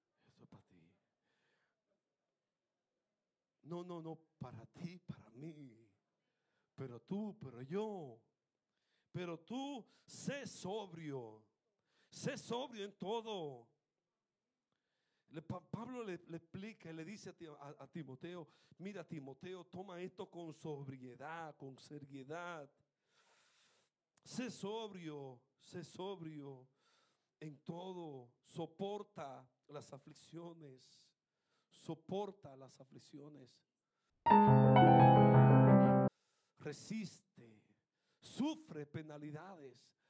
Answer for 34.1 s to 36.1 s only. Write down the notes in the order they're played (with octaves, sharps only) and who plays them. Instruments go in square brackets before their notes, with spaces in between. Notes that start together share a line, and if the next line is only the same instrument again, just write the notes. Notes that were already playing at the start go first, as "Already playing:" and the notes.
[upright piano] A#5
G#3 A5
C3
C4
F#5
E3 G5
C3 G#5
G#3
C3
C4
G3
G3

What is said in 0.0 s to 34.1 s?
Eso es para ti. No, no, no, para ti, para mí. Pero tú, pero yo. Pero tú, sé sobrio. Sé sobrio en todo. Pablo le, explica y le dice a, Timoteo, mira Timoteo, toma esto con sobriedad, con seriedad. Sé sobrio, sé sobrio en todo, soporta las aflicciones, soporta las aflicciones,